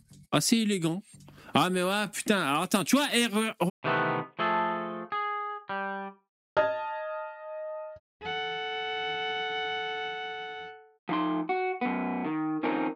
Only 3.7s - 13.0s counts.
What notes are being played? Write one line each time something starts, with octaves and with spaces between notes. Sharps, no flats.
C3 D#3 E3 A3 B3
F3 A3 G#4 A4
G#4
G3
D#5 A5 F6 G#6
A4 F#5
F3 D#4 C6
F#4
F#2 B3
D#3
D#3 F3 C4 C#4 D#4 A#4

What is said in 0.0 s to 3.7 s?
assez élégants. Ah mais ouais, putain, alors attends, tu vois, eh, re-